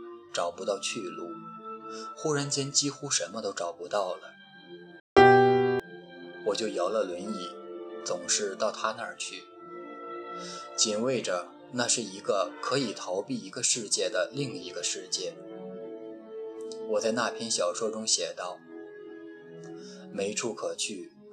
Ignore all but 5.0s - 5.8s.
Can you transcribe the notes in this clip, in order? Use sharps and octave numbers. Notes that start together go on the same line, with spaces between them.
B2 G4